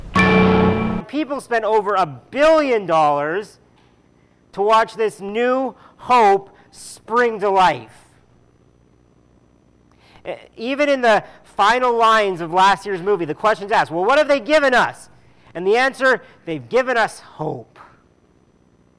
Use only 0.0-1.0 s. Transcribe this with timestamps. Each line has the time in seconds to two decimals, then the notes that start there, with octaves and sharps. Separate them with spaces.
0.16 F#2 A3 C#6 A6 D7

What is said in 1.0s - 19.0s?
people spent over a billion dollars to watch this new hope spring to life. Even in the final lines of last year's movie, the question's asked, well, what have they given us? And the answer, they've given us hope.